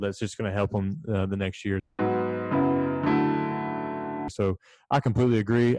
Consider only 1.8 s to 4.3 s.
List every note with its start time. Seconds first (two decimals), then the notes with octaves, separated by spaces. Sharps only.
1.99 G#2 F#3 B3
2.51 F#2 C#3 F#3 B3 E4
3.03 D3 F#3 A3 E4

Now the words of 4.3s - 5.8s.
So I completely agree.